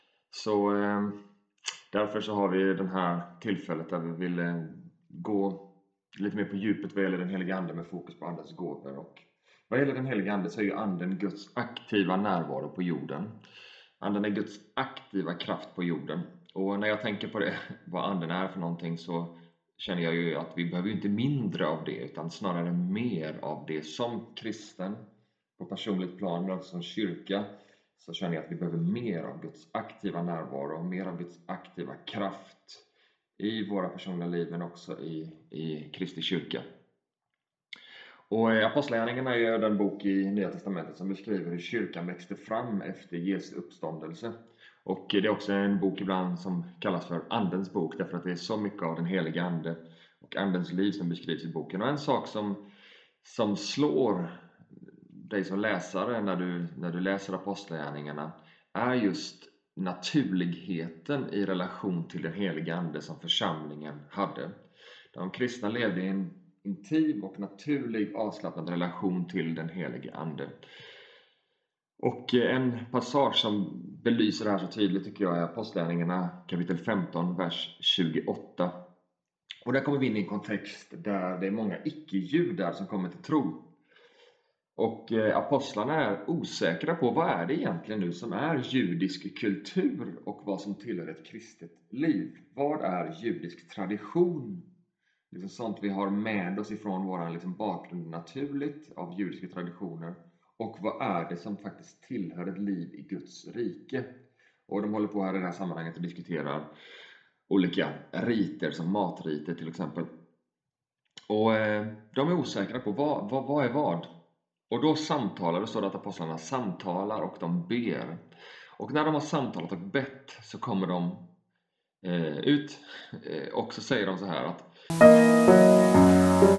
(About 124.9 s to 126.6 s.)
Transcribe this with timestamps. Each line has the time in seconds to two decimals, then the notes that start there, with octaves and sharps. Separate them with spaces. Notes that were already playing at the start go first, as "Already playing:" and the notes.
Already playing: E3
125.01 A#3 D#5
125.48 F#3
125.94 F#2
126.42 G3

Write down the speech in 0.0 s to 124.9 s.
Så eh, därför så har vi det här tillfället där vi vill eh, gå lite mer på djupet vad gäller den helige Ande med fokus på Andens gåvor och vad gäller den helige Ande så är ju Anden Guds aktiva närvaro på jorden. Anden är Guds aktiva kraft på jorden. Och när jag tänker på det, vad Anden är för någonting så känner jag ju att vi behöver inte mindre av det utan snarare mer av det. Som kristen, på personligt plan men också som kyrka, så känner jag att vi behöver mer av Guds aktiva närvaro och mer av Guds aktiva kraft i våra personliga liv men också i, i Kristi kyrka. Och eh, Apostlagärningarna är ju den bok i Nya Testamentet som beskriver hur kyrkan växte fram efter Jesu uppståndelse. Och eh, det är också en bok ibland som kallas för Andens bok därför att det är så mycket av den heliga Ande och Andens liv som beskrivs i boken. Och en sak som, som slår dig som läsare när du, när du läser Apostlagärningarna är just naturligheten i relation till den heliga Ande som församlingen hade. De kristna levde i en intim och naturlig avslappnad relation till den helige Ande. Och eh, en passage som belyser det här så tydligt tycker jag är Apostlagärningarna kapitel 15, vers 28. Och där kommer vi in i en kontext där det är många icke-judar som kommer till tro. Och eh, apostlarna är osäkra på vad är det egentligen nu som är judisk kultur och vad som tillhör ett kristet liv. Vad är judisk tradition liksom sånt vi har med oss ifrån vår liksom bakgrund naturligt av judiska traditioner och vad är det som faktiskt tillhör ett liv i Guds rike? Och de håller på här i det här sammanhanget och diskuterar olika riter som matriter till exempel. Och eh, de är osäkra på vad, vad, vad är vad? Och då samtalar det, står det att apostlarna samtalar och de ber. Och när de har samtalat och bett så kommer de eh, ut eh, och så säger de så här att